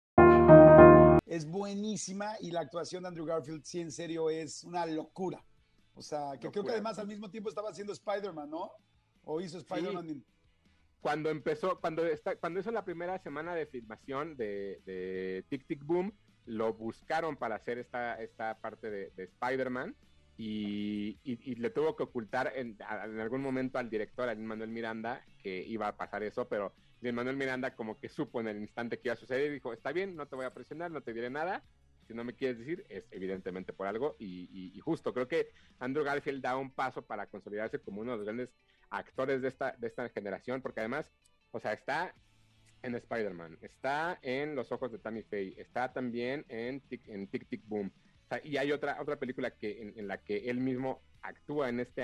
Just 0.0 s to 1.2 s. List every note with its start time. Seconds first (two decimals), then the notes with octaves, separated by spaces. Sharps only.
0.18 D#2 F4
0.48 D#3 D#4
0.67 D#4
0.78 D#2 F4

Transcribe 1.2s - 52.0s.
Es buenísima y la actuación de Andrew Garfield, sí, en serio, es una locura. O sea, que creo que además al mismo tiempo estaba haciendo Spider-Man, ¿no? O hizo Spider-Man. en- cuando empezó, cuando está, cuando hizo la primera semana de filmación de, de Tic Tic Boom, lo buscaron para hacer esta, esta parte de, de Spider-Man y, le tuvo que ocultar en algún momento al director, a Manuel Miranda, que iba a pasar eso, pero Manuel Miranda como que supo en el instante que iba a suceder y dijo, está bien, no te voy a presionar, no te diré nada, si no me quieres decir, es evidentemente por algo y, justo, creo que Andrew Garfield da un paso para consolidarse como uno de los grandes actores de esta, de esta generación, porque además, o sea, está en Spider-Man, está en Los Ojos de Tammy Faye, está también en Tic, en Tic Boom. Y hay otra, otra película que, en, en la que él mismo actúa en este